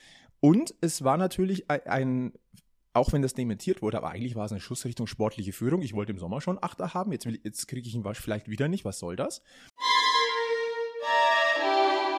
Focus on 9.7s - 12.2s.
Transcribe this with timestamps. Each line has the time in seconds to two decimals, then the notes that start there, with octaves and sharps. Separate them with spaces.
9.81 B5 C6 G#6 A6 B6
10.18 A#4
11.02 D5 E5 A#5 G#6
11.60 D4 E4 G4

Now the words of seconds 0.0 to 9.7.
Und es war natürlich ein, ein auch wenn das dementiert wurde, aber eigentlich war es eine Schussrichtung sportliche Führung. Ich wollte im Sommer schon Achter haben, jetzt, jetzt kriege ich ihn vielleicht wieder nicht. Was soll das?